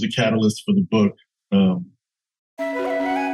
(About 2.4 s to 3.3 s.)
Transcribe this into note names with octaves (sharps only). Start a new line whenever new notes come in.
C#4 E5
F#4 B4
F#5
E5
C#4
F#5
G#5